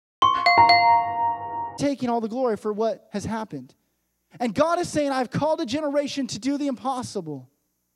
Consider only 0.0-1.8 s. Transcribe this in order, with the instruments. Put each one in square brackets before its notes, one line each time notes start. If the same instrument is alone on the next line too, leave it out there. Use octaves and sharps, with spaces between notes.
[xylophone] C6 [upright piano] C#6
[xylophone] F5
[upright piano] A#5
[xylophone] F5